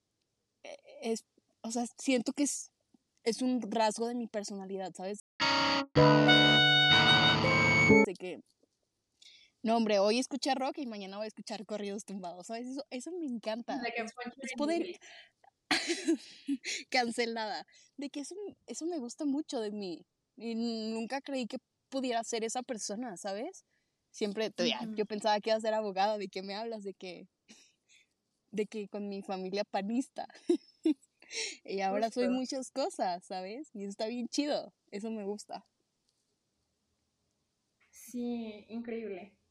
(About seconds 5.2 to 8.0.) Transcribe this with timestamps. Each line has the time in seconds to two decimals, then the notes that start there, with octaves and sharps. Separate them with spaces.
5.41 C#4 D#4
5.96 D2 D3 B4 D#5
6.27 F#5
6.91 D#2 A2
7.44 C5 C#7
7.89 G#3 C#4 A4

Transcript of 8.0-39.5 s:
De que no, hombre, hoy escuchar rock y mañana voy a escuchar corridos tumbados, ¿sabes? Eso, eso me encanta. es poder cancelada. De que eso, eso me gusta mucho de mí. Y nunca creí que pudiera ser esa persona, ¿sabes? Siempre, te, yo pensaba que iba a ser abogada, ¿de qué me hablas? De que, de que con mi familia panista. y ahora soy muchas cosas, ¿sabes? Y eso está bien chido, eso me gusta. Sí, increíble.